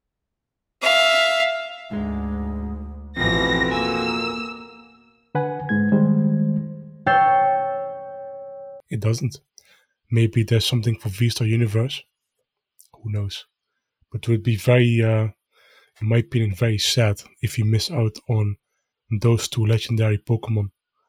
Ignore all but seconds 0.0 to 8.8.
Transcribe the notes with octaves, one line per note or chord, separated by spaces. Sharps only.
E5 F5
D2 G#2 G#3
A1 F2 B2 E3 F3 C4 A#6
A#3 G#5 E6
D3 B4 F#5 G#5
G#2 G#3 G#6
D#3 G3 G#3 C5
C#5 G5 E6 G6 A6 C7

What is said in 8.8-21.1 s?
It doesn't. Maybe there's something for V-Star Universe. Who knows? But it would be very, uh, in my opinion, very sad if you miss out on those two legendary Pokemon.